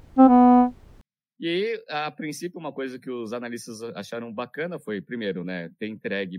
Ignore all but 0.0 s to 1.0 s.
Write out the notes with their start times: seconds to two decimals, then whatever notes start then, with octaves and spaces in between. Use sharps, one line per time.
0.18 C4
0.28 B3